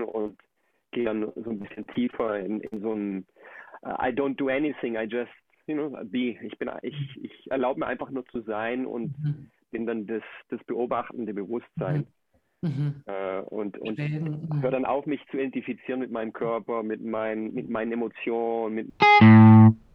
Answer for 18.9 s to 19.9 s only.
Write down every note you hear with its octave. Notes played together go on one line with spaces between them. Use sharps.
G#4
A2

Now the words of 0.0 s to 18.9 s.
und gehe dann so ein bisschen tiefer in, in so ein uh, I don't do anything, I just, you know, be. Ich bin, ich, ich erlaube mir einfach nur zu sein und mhm. bin dann das, das beobachtende Bewusstsein. Mhm. Uh, und und mhm. höre dann auf, mich zu identifizieren mit meinem Körper, mit, mein, mit meinen Emotionen, mit